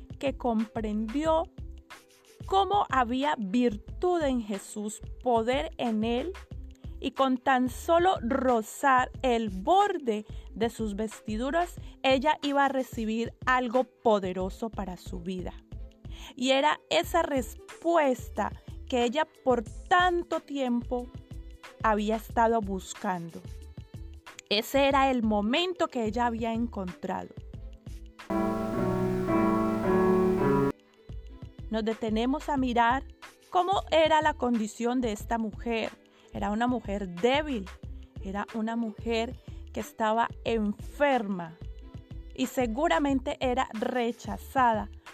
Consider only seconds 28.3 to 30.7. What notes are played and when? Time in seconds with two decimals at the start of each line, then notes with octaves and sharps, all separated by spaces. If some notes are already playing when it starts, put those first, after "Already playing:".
Already playing: A2 G3 E4
28.73 B2 F#3
29.28 A2 G3 E4
29.83 A2 F#3
30.38 C#3 G3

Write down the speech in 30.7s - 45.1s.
Nos detenemos a mirar cómo era la condición de esta mujer. Era una mujer débil, era una mujer que estaba enferma y seguramente era rechazada